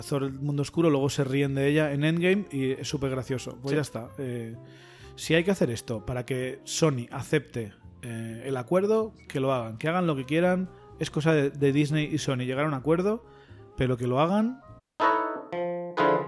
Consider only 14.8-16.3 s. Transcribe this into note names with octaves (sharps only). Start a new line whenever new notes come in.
D#4 E4 A4 B4 C#5 D#5
F3
D3 F3 E4 F4 G#4 B4